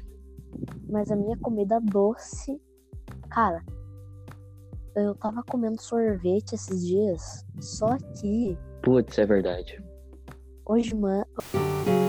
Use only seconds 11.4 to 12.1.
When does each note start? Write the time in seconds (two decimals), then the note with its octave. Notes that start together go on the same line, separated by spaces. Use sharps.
11.54 F#2 D3 F#3 G4
11.86 C#3 F#3 G#4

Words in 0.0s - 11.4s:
X, mas a minha comida doce. Cara, eu tava comendo sorvete esses dias. Só que Putz, é verdade. hoje, man,